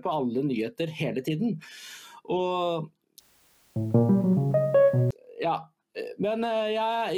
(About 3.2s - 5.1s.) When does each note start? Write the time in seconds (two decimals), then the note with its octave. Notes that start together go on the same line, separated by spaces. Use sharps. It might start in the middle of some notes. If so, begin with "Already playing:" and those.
3.76 A2
3.94 A#2
4.09 G3
4.24 F#3
4.37 C#3
4.54 D#5
4.74 C#5
4.93 B2